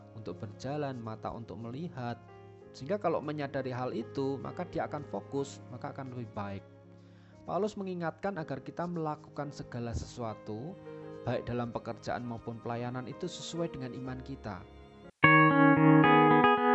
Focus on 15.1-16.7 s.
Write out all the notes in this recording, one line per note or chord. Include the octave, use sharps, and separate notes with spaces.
D#3 C#5
C#4
D#3
B3 G#4
B3
G#4
B3